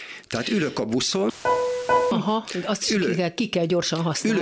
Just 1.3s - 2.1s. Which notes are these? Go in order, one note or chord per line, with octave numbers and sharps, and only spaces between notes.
B4
B4